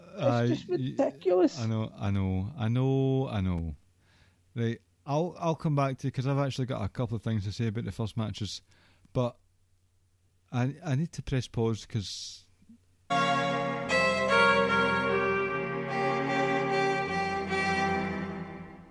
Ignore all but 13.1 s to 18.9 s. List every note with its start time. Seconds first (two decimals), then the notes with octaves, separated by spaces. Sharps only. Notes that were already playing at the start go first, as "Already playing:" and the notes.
Already playing: C#3 F3 A#3 C#4 C#5 F5
13.88 F2 C3 G3 C5 E5
14.28 A#4 C#5
14.68 A#4 C#5
15.09 G4
15.49 C#3 F3 A#3 C#4
15.89 G4
16.28 G4
16.69 G4
17.08 F2 E3 G3 G4
17.49 G4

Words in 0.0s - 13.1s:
It's Aye, just ridiculous. I know, I know, I know, I know. Right, I'll I'll come back to you because I've actually got a couple of things to say about the first matches, but I I need to press pause because